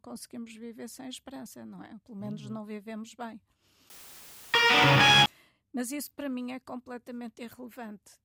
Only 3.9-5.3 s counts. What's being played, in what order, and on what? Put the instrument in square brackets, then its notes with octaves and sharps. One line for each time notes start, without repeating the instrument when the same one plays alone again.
[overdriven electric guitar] A#4
B3 D4
C#3
C#2 G#5